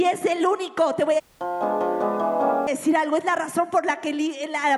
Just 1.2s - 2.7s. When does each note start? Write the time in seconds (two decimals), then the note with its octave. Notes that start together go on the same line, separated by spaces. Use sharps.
1.41 F3
1.61 G#3 B3 D4
1.81 F3
2.00 G#3 B3 D4
2.19 E3
2.39 G3 A#3 C#4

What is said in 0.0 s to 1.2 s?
es el único, te voy a